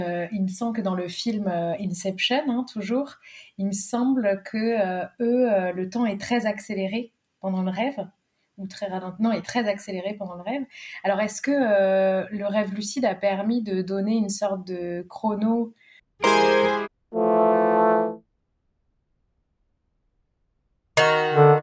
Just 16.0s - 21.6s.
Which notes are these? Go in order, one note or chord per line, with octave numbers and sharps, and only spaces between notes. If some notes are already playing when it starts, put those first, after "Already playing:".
G#3 E4 G4 G#4 A#4 C5 G#5
E3 F3 A3
D#3 F#4
D3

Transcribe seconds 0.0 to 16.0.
il me semble que dans le film Inception, hein, toujours, il me semble que eux le temps est très accéléré pendant le rêve ou très ralentement est très accéléré pendant le rêve. Alors est-ce que le rêve lucide a permis de donner une sorte de chrono